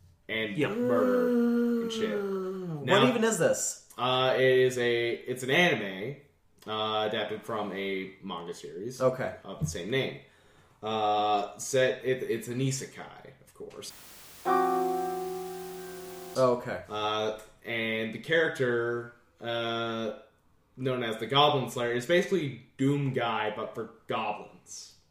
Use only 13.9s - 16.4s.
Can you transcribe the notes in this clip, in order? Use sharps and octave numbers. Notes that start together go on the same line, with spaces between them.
F3 C4 F#4 D6